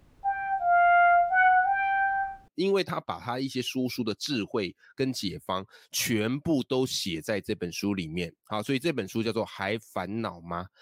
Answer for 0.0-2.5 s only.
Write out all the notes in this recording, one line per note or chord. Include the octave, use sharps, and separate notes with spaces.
G5
F5
F#5
G5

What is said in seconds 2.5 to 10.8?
因为他把他一些说书的智慧。跟解方全部都写在这本书里面，好，所以这本书叫做《还烦恼吗》？